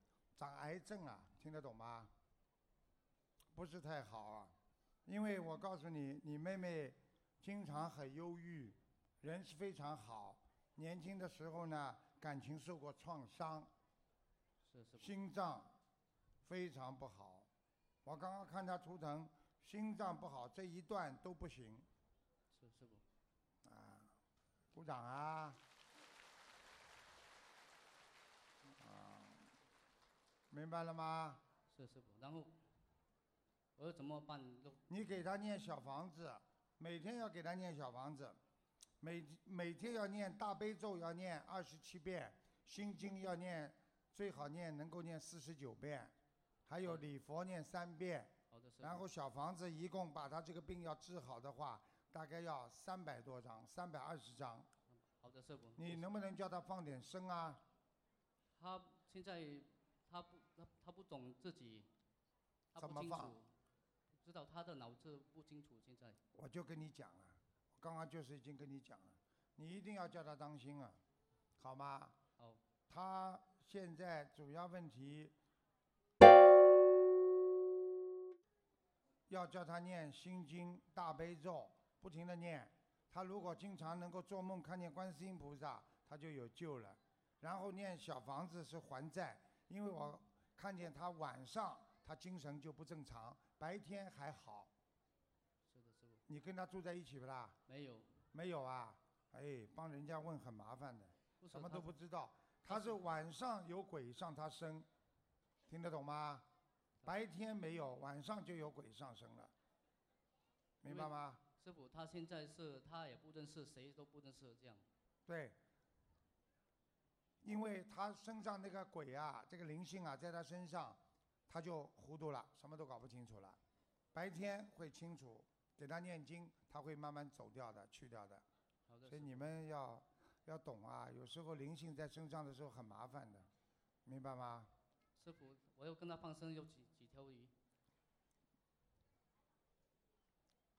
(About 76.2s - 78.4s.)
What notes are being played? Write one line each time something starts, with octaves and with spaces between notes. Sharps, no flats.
F#4 C5 D5 F5 G5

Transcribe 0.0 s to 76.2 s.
长癌症啊，听得懂吗？不是太好啊，因为我告诉你，你妹妹经常很忧郁，人是非常好，年轻的时候呢，感情受过创伤，是是，心脏非常不好。我刚刚看他图腾，心脏不好这一段都不行是是不，啊！鼓掌啊！啊，明白了吗？是师傅。然后我说怎么办？都你给他念小房子，每天要给他念小房子，每每天要念大悲咒要念二十七遍，心经要念最好念能够念四十九遍，还有礼佛念三遍。然后小房子一共把他这个病要治好的话，大概要三百多张，三百二十张。好的，师傅。你能不能叫他放点声啊？他现在他不他他不懂自己，他怎么放知道他的脑子不清楚。现在我就跟你讲啊，我刚刚就是已经跟你讲了，你一定要叫他当心啊，好吗？好，他现在主要问题